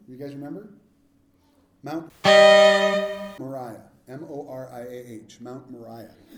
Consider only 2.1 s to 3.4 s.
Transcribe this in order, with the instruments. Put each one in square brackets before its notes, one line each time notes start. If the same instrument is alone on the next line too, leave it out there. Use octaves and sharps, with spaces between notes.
[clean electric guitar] G3 [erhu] D#5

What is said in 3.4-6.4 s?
Moriah. M O R I A H. Mount Moriah.